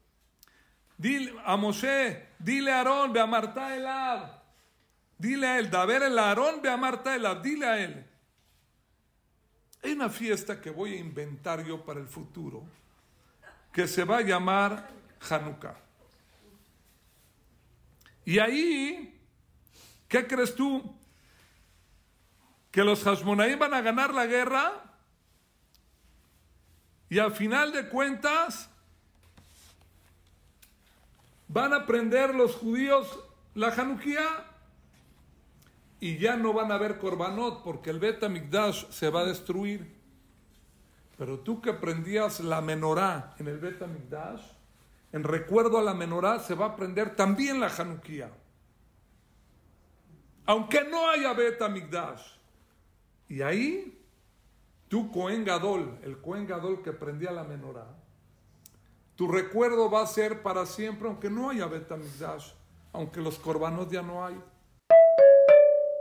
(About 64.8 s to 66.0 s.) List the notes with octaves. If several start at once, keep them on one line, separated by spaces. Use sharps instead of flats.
E5
C#5
D5